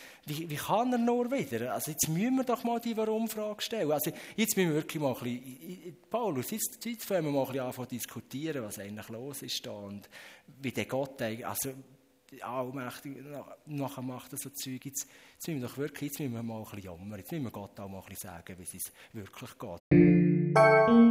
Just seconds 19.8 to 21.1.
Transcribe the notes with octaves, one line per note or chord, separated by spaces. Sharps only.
D3 F3
A4 E5 G5 C#6 C#7
A#3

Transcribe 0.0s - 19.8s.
wie, wie kann er nur wieder? Also jetzt müssen wir doch mal die Warum-Frage stellen. Also jetzt müssen wir wirklich mal ein bisschen, Paulus, jetzt, jetzt fangen wir mal ein bisschen an zu diskutieren, was eigentlich los ist da und wie der Gott eigentlich, allmächtig, nachher macht er so Zeug. Jetzt, jetzt müssen wir doch wirklich, jetzt müssen wir mal ein bisschen jammern. Jetzt müssen wir Gott auch mal ein bisschen sagen, wie es wirklich geht.